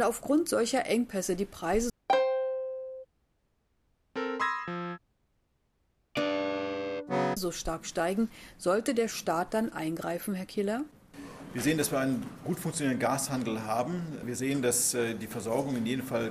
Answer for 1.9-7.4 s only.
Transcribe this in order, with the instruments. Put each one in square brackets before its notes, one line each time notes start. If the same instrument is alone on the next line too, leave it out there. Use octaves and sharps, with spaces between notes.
[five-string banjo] C5 G5
[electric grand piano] C4 A4 A#4
B5 C6 D#6 E6 G#6 A#6
F3
[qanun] D4 [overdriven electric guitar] B4 D5
[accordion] C#3 F#3 B3